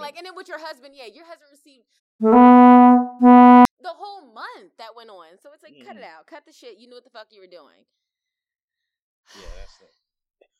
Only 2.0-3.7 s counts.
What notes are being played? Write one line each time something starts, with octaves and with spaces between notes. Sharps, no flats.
A3
B3
B3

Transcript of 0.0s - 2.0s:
Like, and then with your husband, yeah, your husband received